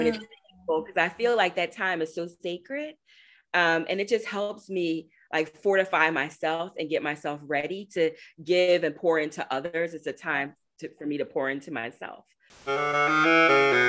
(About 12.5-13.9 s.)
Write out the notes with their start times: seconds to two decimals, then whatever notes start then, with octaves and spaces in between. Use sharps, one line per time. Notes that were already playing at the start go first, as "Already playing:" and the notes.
12.67 C#3
12.76 D3
12.92 D3
13.08 D#3
13.24 E3
13.48 C#3
13.72 B2